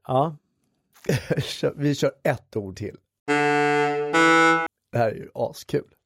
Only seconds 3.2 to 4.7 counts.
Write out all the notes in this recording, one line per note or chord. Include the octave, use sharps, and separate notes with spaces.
D3
E3